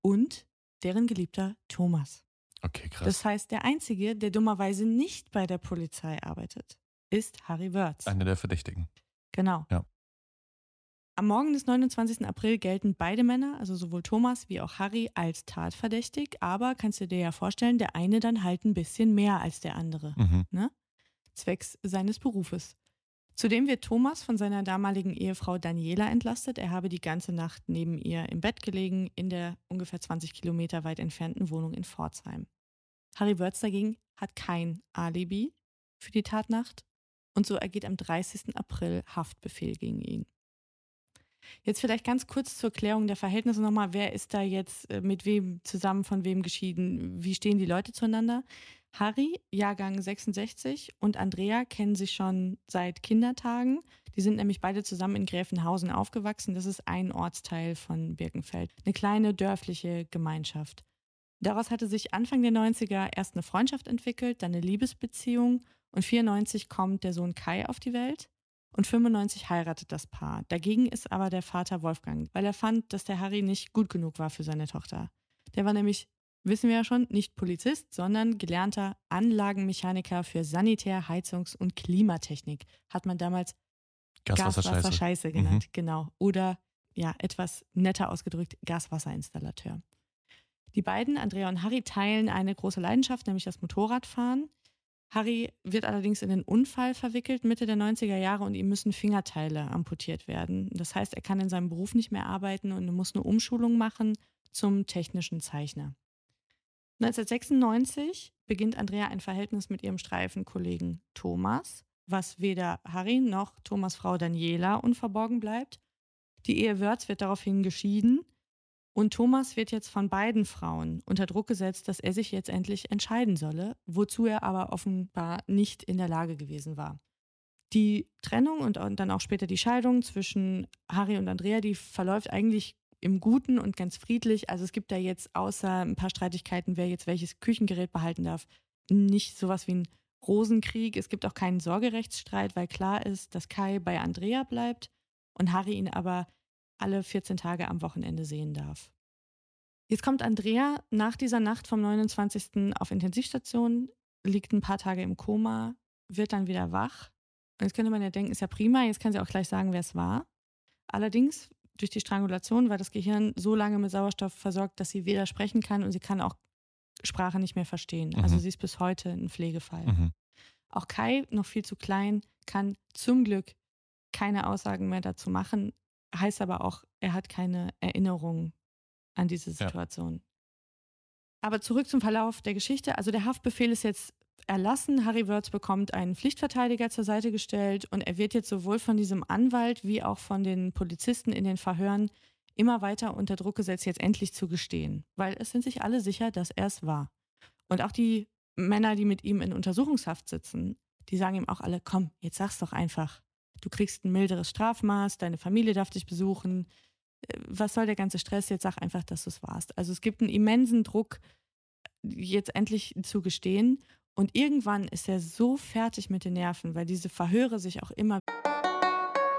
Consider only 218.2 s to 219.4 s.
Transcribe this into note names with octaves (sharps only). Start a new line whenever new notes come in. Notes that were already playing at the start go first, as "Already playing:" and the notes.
A#4
D4
F#4
F#4
C#5